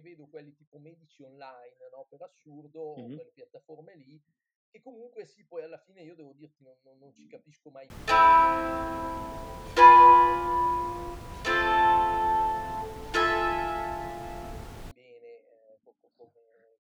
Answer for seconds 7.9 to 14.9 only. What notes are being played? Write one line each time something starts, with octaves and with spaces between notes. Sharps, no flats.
A3 C4 E4
F4 B4 D5 G#5
A3 C4 F4 A4
F4 A4 E5 G#5